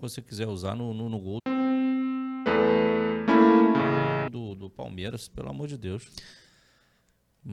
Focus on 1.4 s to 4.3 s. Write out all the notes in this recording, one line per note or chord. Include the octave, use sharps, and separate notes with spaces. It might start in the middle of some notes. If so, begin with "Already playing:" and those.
C4
E2 A3 B4
A3 A#3 C#4 E4
A1 C#3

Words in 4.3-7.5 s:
do, do Palmeiras, pelo amor de Deus. O